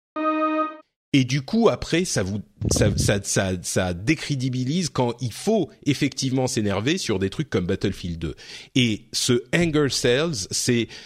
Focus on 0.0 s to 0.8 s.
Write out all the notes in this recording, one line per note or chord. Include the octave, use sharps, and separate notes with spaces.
D#4